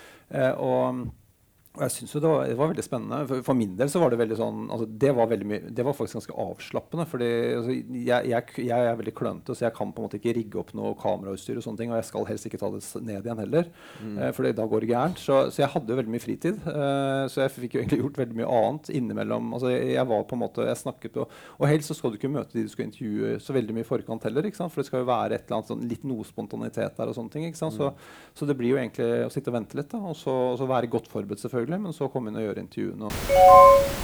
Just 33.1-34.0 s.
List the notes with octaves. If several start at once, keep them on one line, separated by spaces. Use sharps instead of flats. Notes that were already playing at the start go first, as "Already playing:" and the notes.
C#5
F#5
C#5
C6
C#5